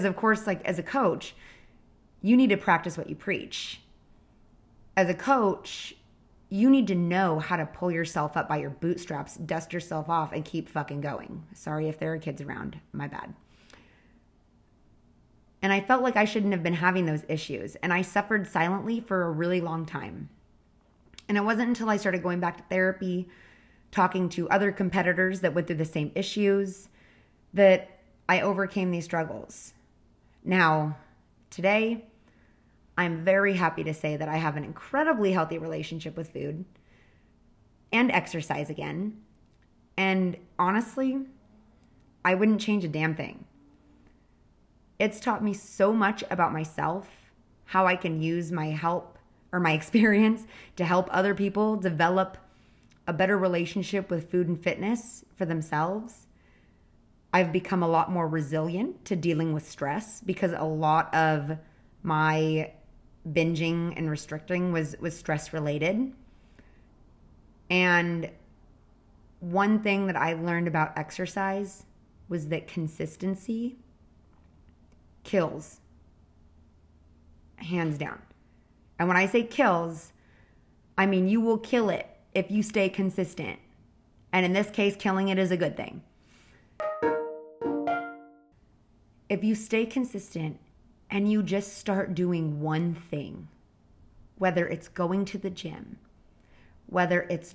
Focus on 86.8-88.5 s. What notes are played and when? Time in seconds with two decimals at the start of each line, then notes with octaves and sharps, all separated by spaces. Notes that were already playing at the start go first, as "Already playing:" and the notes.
Already playing: D#5
87.03 D#4 A#4
87.62 D4 F4 A#4
87.87 F5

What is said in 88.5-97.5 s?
If you stay consistent and you just start doing one thing, whether it's going to the gym, whether it's